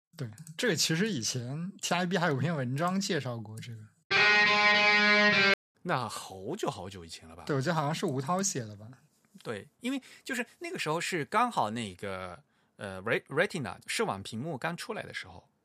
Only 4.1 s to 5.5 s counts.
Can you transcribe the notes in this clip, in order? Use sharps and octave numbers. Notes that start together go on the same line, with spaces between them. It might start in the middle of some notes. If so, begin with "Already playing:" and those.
G3
G#3
G#3
G#3
G3